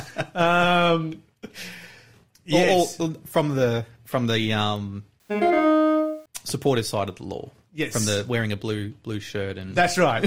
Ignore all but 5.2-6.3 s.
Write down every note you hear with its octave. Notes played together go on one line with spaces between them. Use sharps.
G#3
F4
D#4